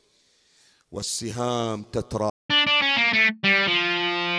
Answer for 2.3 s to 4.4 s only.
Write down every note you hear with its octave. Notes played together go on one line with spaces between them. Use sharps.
D4
D4
C#4
A#3
A3
G3
F3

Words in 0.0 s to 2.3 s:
والسهام تترى